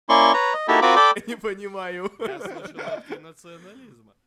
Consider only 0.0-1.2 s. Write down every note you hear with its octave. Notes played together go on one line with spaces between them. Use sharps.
A#3 C#4 E4 D5 C6 C#6
B4 C#5 A#5
D#5
A#3 D#4 E4 F#4 G4 A4
C4 F4 F#4 A#4 B5 D6
A4 D5 G5 B5 D6